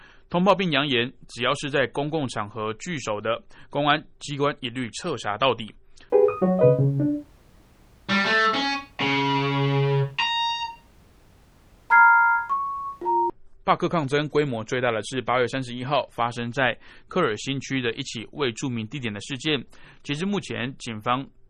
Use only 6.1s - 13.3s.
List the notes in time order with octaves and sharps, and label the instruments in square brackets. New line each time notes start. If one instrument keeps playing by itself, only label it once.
[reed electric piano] G4 G#4 B4
D#6
F#3 F#4 C#5
C#3 B4 D#5
C#3
D4
[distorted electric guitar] G3
A3
C#4
[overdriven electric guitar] C#3
A#5
[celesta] A#5 B5 F6 G#6 C7
C#6
F4 A#5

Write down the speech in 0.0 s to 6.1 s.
通报并扬言，只要是在公共场合聚首的，公安机关一律彻查到底。